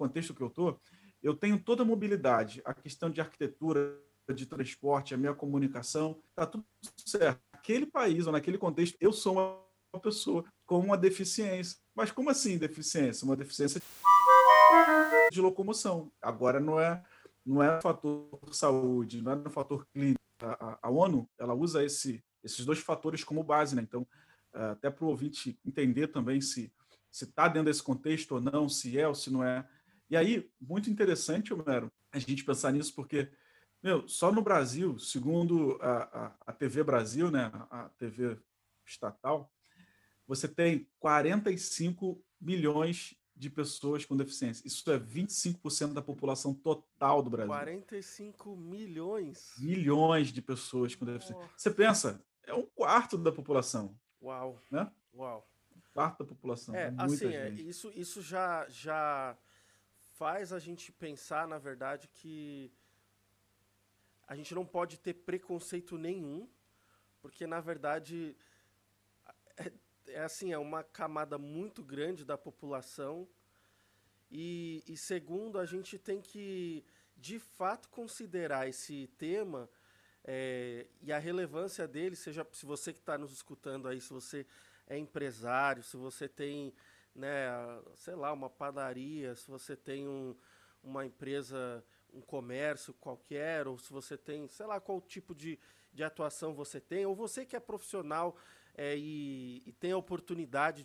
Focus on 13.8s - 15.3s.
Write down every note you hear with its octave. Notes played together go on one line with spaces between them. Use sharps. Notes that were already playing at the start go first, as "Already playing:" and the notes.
B5 D6
C5 B5 D6
D#5 F#5 B5 C6
E4 F5
D#4
A#4 E5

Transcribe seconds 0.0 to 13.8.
contexto que eu estou, eu tenho toda a mobilidade, a questão de arquitetura, de transporte, a minha comunicação, está tudo certo. Naquele país ou naquele contexto, eu sou uma pessoa com uma deficiência. Mas como assim deficiência? Uma deficiência